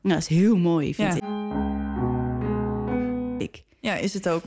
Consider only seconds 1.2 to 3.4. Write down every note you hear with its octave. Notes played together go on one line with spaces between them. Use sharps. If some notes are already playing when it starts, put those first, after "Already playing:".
Already playing: G#3 G5
C#2
B2
G#3
B3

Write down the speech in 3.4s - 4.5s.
ik. Ja, is het ook.